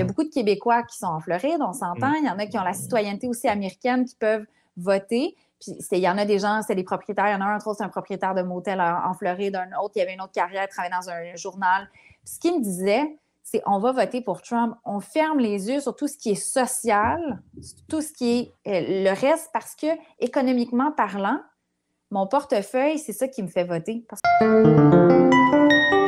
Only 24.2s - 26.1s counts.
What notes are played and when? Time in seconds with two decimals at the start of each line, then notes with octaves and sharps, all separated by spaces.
24.25 F5
24.41 A3
24.65 D#3
24.78 D3
24.92 F3
25.10 C4
25.32 B5
25.53 D4
25.70 A#6
25.92 G4